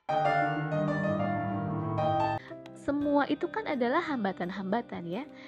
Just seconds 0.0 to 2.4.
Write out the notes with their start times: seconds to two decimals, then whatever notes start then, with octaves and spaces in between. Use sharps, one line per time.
0.09 D3 D#5 G5
0.25 D3 D5 F5
0.41 D#3
0.56 D#3
0.72 G2 D#5
0.88 G2 D5
1.03 A2 D#5
1.19 A2 D5 F5
1.36 G2
1.51 D#3
1.67 A2
1.82 A2
1.98 A2 D#5 G5
2.14 A2
2.20 A5